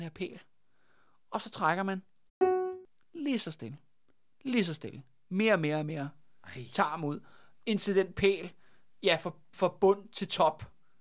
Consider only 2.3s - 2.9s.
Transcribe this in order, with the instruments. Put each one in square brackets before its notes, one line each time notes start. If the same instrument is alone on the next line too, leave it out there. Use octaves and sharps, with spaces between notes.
[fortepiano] F#4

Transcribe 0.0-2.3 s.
her pæl. Og så trækker man